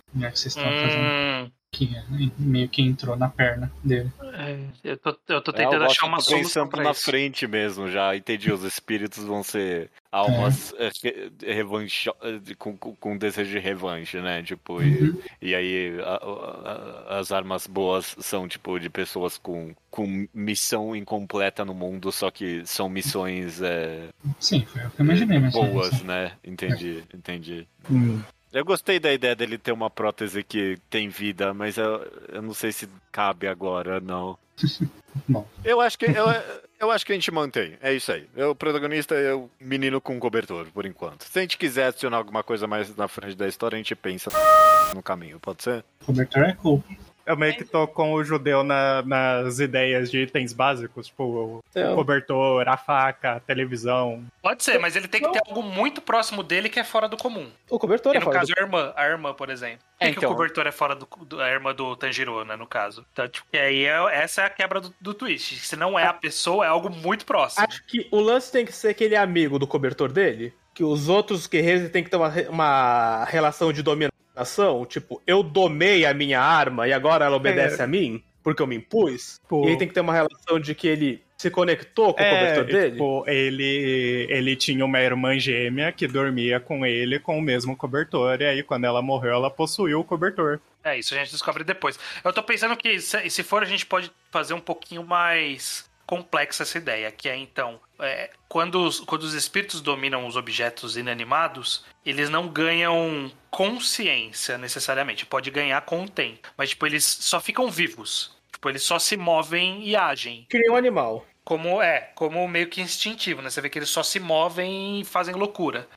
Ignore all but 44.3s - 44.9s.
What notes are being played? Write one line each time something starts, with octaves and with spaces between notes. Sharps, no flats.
D#5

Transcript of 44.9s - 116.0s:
no caminho, pode ser? cobertor é cool. Eu meio que tô com o judeu na- nas ideias de itens básicos, tipo o É. cobertor, a faca, a televisão. Pode ser, mas ele tem que ter algo muito próximo dele que é fora do comum. O cobertor E é no fora caso, do... a irmã, a irmã, por exemplo. Por É, que, que então. o cobertor é fora do, do- a irmã do Tanjiro, né, no caso? Então, tipo, e aí é- essa é a quebra do, do twist. Se não é a pessoa, é algo muito próximo. Acho que o lance tem que ser que ele é amigo do cobertor dele. Que os outros guerreiros têm que ter uma, uma relação de dominação. Tipo, eu domei a minha arma e agora ela obedece É. a mim, porque eu me impus. Pô. E aí tem que ter uma relação de que ele se conectou com o cobertor dele. tipo, ele, ele tinha uma irmã gêmea que dormia com ele com o mesmo cobertor, e aí quando ela morreu, ela possuiu o cobertor. É, isso a gente descobre depois. Eu tô pensando que, se, se for, a gente pode fazer um pouquinho mais complexa essa ideia, que é então, é, quando, os, quando os espíritos dominam os objetos inanimados, eles não ganham consciência necessariamente. Pode ganhar com o tempo, mas tipo, eles só ficam vivos. Tipo, eles só se movem e agem. Cria um animal. Como é, como meio que instintivo, né? Você vê que eles só se movem e fazem loucura.